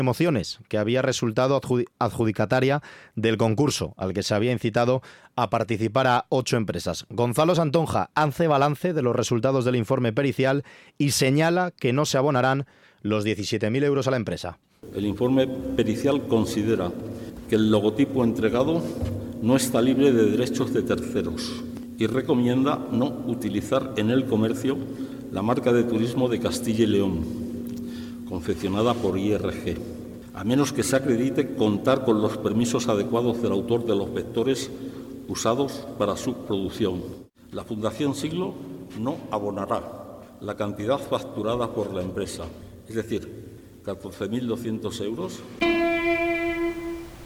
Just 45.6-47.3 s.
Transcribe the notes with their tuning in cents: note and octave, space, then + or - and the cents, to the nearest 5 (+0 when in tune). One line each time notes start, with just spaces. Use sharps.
E4 +40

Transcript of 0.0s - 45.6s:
Emociones, que había resultado adjudicataria del concurso al que se había incitado a participar a ocho empresas. Gonzalo Santonja hace balance de los resultados del informe pericial y señala que no se abonarán los 17.000 euros a la empresa. El informe pericial considera que el logotipo entregado no está libre de derechos de terceros y recomienda no utilizar en el comercio la marca de turismo de Castilla y León, confeccionada por IRG, a menos que se acredite contar con los permisos adecuados del autor de los vectores usados para su producción. La Fundación Siglo no abonará la cantidad facturada por la empresa es decir, 14.200 euros,